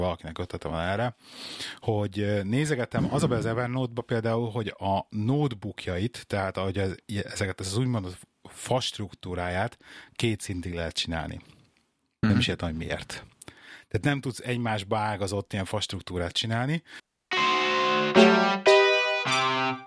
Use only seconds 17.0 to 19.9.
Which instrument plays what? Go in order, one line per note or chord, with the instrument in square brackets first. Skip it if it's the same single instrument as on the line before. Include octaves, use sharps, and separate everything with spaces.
[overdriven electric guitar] F#4 C5
[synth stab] F#3 A3 G4 [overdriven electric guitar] G3
[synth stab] G4 D#5 [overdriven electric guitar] B4
[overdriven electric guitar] C3 [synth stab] G5 D6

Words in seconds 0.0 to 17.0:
valakinek ötlete van erre, hogy nézegetem az a az Evernote-ba például, hogy a notebookjait, tehát ahogy ez, ezeket az úgymond fa struktúráját két szintig lehet csinálni. Mm-hmm. Nem is értem, hogy miért. Tehát nem tudsz egymásba ágazott ilyen fastruktúrát csinálni,